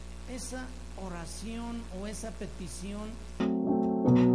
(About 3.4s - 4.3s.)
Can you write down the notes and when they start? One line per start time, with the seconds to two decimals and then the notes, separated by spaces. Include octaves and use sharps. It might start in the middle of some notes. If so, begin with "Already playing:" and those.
Already playing: F#3 A3 C4
3.64 F#3 A3 C4
4.05 B2 F#3 B3